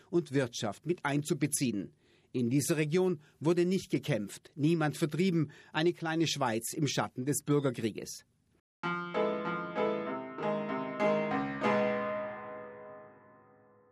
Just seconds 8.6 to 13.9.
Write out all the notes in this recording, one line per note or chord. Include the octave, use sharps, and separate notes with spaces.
F3
G#3 B3 E4 A4
F3
G#3 B3 E4 A4
C3
D#3 G#3
C3
D#3 G#3
C#2
B2 G#3 B3 D#4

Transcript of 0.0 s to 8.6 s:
und Wirtschaft mit einzubeziehen. In dieser Region wurde nicht gekämpft, niemand vertrieben, eine kleine Schweiz im Schatten des Bürgerkrieges.